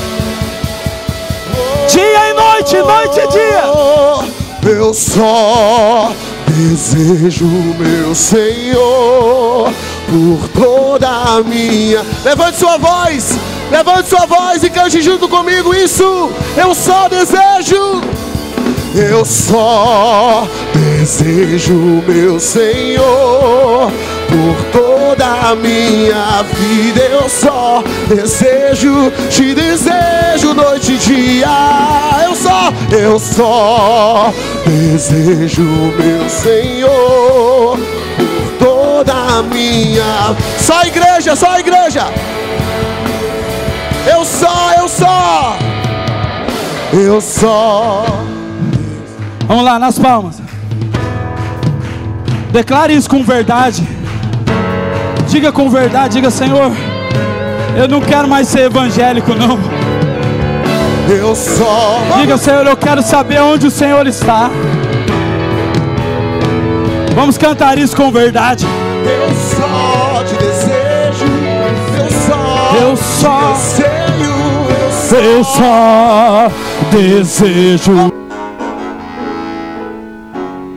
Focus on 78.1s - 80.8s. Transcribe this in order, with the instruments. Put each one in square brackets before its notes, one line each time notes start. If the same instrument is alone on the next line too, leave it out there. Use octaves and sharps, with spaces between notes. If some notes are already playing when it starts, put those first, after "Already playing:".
Already playing: [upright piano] G#3 C#4 F#4 B4
[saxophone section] G#2
[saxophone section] G#2 [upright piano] A3 C#4 E4 B4
[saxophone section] F#2
E2
[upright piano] A3 C#4 G#4 B4
A3 E4 G#4 B4
[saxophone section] F#2 [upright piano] C#3 F#3 C#4 F#4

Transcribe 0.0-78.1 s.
Dia e noite, noite e dia. Eu só Desejo, meu Senhor, por toda a minha. Levante sua voz, levante sua voz e cante junto comigo isso. Eu só desejo, Eu só desejo meu Senhor por toda a minha vida. Eu só desejo, te noite e dia. Eu só, eu só desejo meu Senhor por toda a minha. Só igreja, só igreja. Eu só, eu só. Eu só. Vamos lá, nas palmas. Declare isso com verdade. Diga com verdade, diga Senhor, eu não quero mais ser evangélico não. Eu só. Diga Senhor, eu quero saber onde o Senhor está. Vamos cantar isso com verdade. Eu só te desejo. Eu só. Eu só. Desejo, Eu só desejo